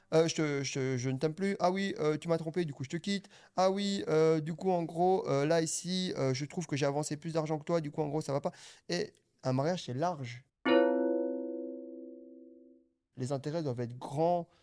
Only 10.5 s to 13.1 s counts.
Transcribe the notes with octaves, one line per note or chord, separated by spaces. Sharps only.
C4 E4 F4 B4 C#5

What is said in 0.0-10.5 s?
Euh, je, ne t'aime plus. Ah oui, euh, tu m'as trompé, du coup, je te quitte. Ah oui, du coup, en gros, là, ici, je trouve que j'ai avancé plus d'argent que toi, du coup, en gros, ça va pas. Et un mariage, c'est large.